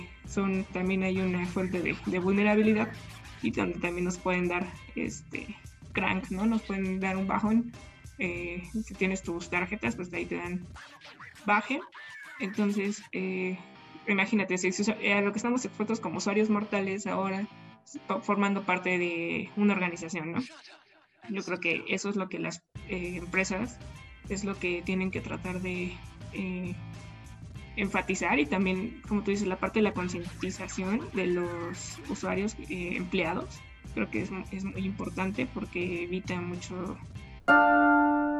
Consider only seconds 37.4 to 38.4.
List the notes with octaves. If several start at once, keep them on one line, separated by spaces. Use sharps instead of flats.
D4 F5